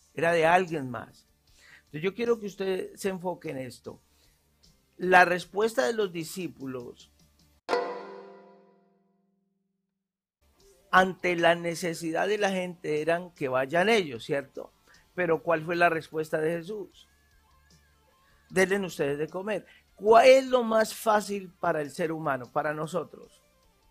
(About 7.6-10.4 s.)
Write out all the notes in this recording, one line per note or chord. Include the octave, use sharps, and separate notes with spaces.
F3 G3 B4